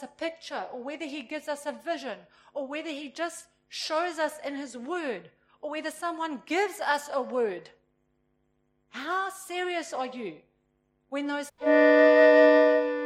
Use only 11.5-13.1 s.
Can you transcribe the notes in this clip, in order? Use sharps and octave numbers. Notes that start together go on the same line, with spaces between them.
D4 B4 D#5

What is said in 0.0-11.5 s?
a picture, or whether he gives us a vision, or whether he just shows us in his word, or whether someone gives us a word, how serious are you when those